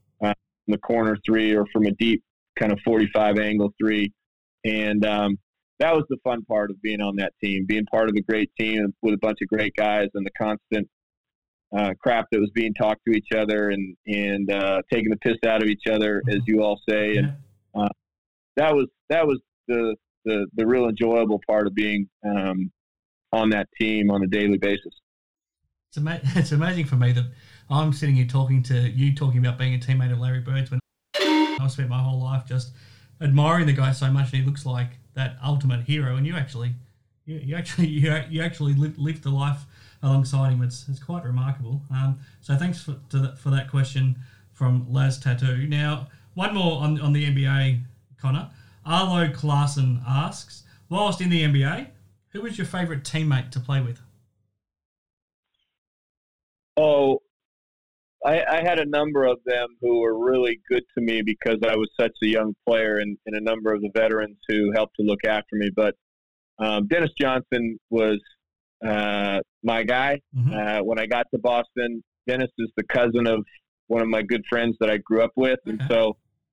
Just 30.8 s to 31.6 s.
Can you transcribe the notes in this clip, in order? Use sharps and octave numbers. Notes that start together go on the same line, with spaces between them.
D5
G4
D#4